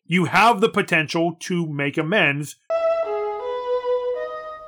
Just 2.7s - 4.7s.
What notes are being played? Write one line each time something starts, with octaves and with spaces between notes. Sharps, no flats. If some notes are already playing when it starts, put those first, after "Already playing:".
Already playing: E5
G#4
B4
D#5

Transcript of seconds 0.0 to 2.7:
you have the potential to make amends